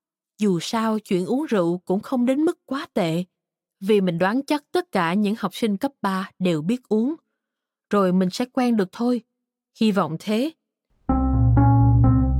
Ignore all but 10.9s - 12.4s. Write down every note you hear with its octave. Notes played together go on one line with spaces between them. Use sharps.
C2 C4
A#2
A#2 C#4
C2
C2 C4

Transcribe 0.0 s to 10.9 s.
dù sao chuyện uống rượu cũng không đến mức quá tệ vì mình đoán chắc tất cả những học sinh cấp 3 đều biết uống. Rồi mình sẽ quen được thôi. Hy vọng thế.